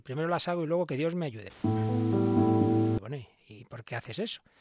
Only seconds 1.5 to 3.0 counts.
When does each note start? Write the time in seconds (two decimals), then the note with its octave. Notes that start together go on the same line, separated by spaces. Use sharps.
1.64 A2
1.89 B3
2.13 G3
2.36 A2
2.61 A2